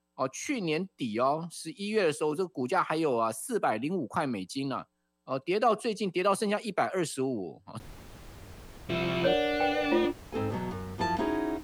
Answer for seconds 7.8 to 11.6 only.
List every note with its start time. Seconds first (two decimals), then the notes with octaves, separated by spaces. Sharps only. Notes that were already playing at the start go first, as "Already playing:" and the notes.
8.90 C3 F3 E4 F4
9.24 D4 A#4 C#5 D5 F#5
9.60 B4 G5
9.92 A3 F4 C5 C#5
10.32 G#2 C4 A4 G#5
10.50 E2 B2 F#3
10.71 F#2
10.98 F#2 F3 E4 A4 A5
11.18 C#4 D#4 E4 F#4 G#4 C#5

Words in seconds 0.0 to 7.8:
哦？去年底哦，十一月的时候，这个股价还有啊四百零五块美金呢，啊。哦，跌到最近跌到剩下一百二十五，